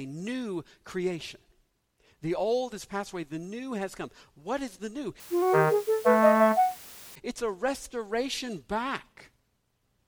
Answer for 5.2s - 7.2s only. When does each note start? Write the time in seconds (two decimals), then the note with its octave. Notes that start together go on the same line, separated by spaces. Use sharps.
5.31 F4
5.42 F#4
5.53 D#3 G4
5.70 G#4
5.87 A4
6.05 A3 B4
6.23 D#5
6.39 E5
6.57 F#5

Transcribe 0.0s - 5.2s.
new creation. The old has passed away, the new has come. What is the new?